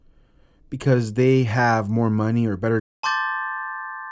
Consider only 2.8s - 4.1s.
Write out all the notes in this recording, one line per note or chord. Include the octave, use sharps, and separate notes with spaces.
A5 C6 D6 G6 A6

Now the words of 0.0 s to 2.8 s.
because they have more money or better